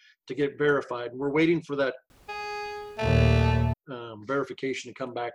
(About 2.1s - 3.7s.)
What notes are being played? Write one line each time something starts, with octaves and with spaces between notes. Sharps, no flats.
G#4
D#2 A#2 A3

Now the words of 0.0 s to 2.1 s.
to get verified. And we're waiting for that